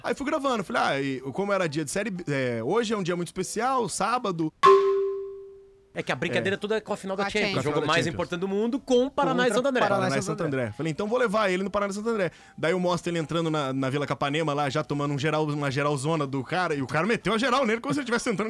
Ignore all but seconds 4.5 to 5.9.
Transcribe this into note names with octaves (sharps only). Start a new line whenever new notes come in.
G4 C6 C#6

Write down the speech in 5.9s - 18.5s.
É que a brincadeira toda é com a final da a Champions. O jogo mais Champions. importante do mundo com o Paraná e Santo André. Paraná. Paraná e Santo André. Falei, então vou levar ele no Paraná e Santo André. Daí eu mostro ele entrando na, na Vila Capanema lá, já tomando um geral, uma geralzona do cara, e o cara meteu a geral nele como se ele estivesse entrando